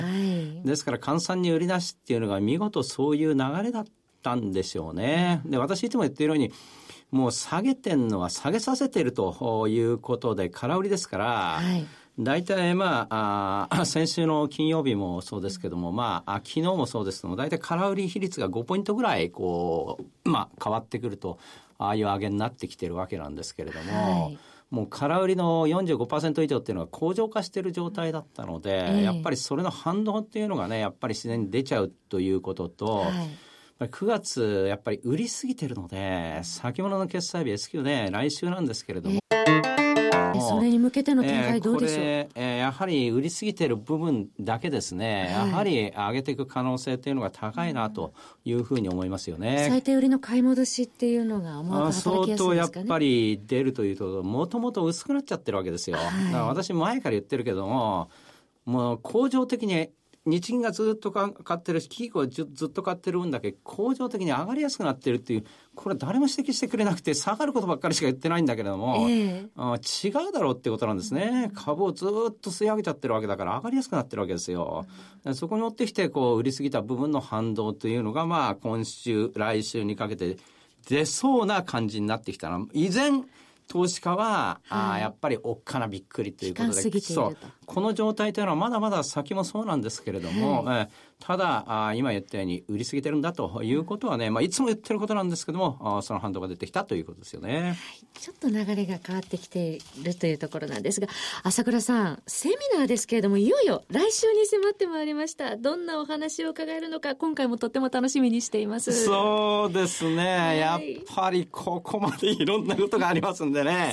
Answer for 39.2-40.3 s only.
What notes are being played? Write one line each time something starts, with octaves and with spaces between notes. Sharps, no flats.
A3
D#3
C4
D4
A3
F2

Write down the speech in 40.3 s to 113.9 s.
えー、それに向けての展開どうでしょう、えー、これ、えー、やはり売りすぎてる部分だけですね、はい、やはり上げていく可能性っていうのが高いなというふうに思いますよね。最低売りの買い戻しっていうのが思わず働きやすいですか、ね、相当やっぱり出るというと、もともと薄くなっちゃってるわけですよ。はい、私前から言ってるけども、もう恒常的に日銀がずっと買ってるし、企業がずっと買ってる分だけ、恒常的に上がりやすくなってるっていう、これ誰も指摘してくれなくて、下がることばっかりしか言ってないんだけれども、えー、違うだろうってことなんですね。株をずっと吸い上げちゃってるわけだから、上がりやすくなってるわけですよ。そこに持ってきて、こう、売りすぎた部分の反動というのが、まあ、今週、来週にかけて出そうな感じになってきたら、依然、投資家は、はい、あやっぱりおっかなびっくりということで、そう、この状態というのはまだまだ先もそうなんですけれども、はい、えただあ、今言ったように売りすぎてるんだということはね、まあ、いつも言ってることなんですけども、あその反動が出てきたということですよね。はい、ちょっと流れが変わってきているというところなんですが、朝倉さん、セミナーですけれども、いよいよ来週に迫ってまいりました。どんなお話を伺えるのか、今回もとっても楽しみにしています。そうですね。やっぱりここまでいろんなことがありますんでね。